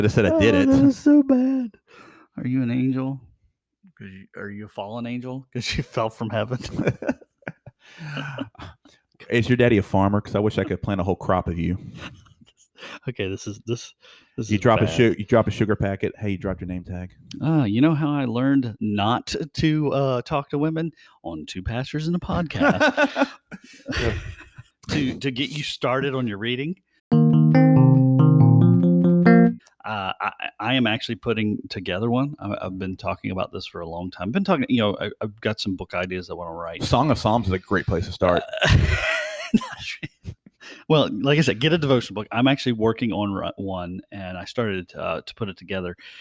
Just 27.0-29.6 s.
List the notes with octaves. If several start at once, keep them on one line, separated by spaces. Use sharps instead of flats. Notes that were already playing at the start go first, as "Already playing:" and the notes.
D#3 A#3
D#3
D#3 C4
C3
C3
D#3
A#2
F3
F3
F3
F3 A#3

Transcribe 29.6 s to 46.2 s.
Uh, I, I am actually putting together one. I, I've been talking about this for a long time. I've been talking, you know, I, I've got some book ideas I want to write. Song of Psalms is a great place to start. Uh, Well, like I said, get a devotional book. I'm actually working on one, and I started uh, to put it together.